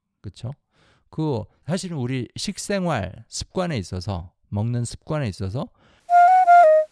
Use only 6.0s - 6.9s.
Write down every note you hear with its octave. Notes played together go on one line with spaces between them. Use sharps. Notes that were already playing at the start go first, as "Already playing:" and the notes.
F5
F#5
F5
D#5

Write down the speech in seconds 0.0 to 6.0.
그쵸? 그 사실은 우리 식생활 습관에 있어서 먹는 습관에 있어서